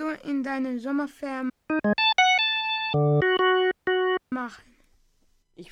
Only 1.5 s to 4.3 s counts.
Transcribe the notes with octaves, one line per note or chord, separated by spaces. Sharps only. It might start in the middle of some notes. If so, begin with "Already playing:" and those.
D#4
G#3
A5
F#5
A5
D3
F#4
F#4
F#4